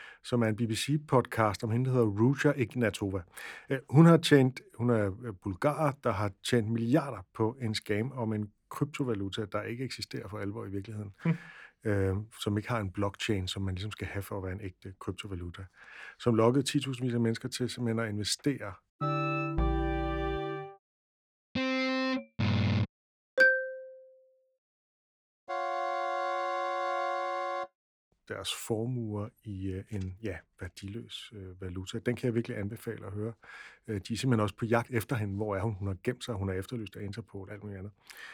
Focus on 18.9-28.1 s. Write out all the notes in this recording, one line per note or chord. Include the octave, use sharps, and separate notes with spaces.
D3 E4 G4 D5 E6
A#1 G4 D5
C4
G2 A#2
C5 G6
F4 C#5 F5 F#5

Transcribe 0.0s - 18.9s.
som er en BBC-podcast om hende, der hedder Ruja Ignatova. Øh, hun har tjent, hun er bulgar, der har tjent milliarder på en scam om en kryptovaluta, der ikke eksisterer for alvor i virkeligheden. Hmm øh, som ikke har en blockchain, som man ligesom skal have for at være en ægte kryptovaluta, som lokkede 10.000 af mennesker til simpelthen at investere